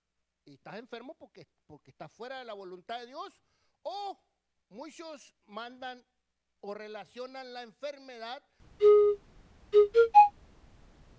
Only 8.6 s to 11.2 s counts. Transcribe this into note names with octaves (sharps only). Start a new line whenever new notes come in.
G#4
G#4
A#4
G#5